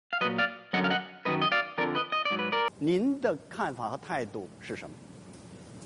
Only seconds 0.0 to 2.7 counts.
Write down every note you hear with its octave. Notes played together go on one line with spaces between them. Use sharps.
F5
A#2 F#3 B4 D#5
D5 F5
F#2 D3 F#3 D#5 F#5
F5
D#5 F#5
F#2 D#3 F#3 B4 D#5
D#5
D5 F5
F2 D3 F3 A#4 D5
B4 D#5
D#5
D5
G#2 F#3
B4
A#4 D5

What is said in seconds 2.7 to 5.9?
您的看法和态度是什么？